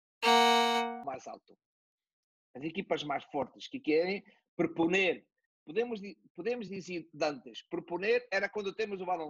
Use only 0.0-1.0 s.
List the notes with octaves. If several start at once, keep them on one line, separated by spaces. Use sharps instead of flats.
A#3 F#5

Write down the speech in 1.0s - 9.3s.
mais alto. As equipas mais fortes que querem proponer, podemos, podemos dizer antes, proponer era quando temos o balão,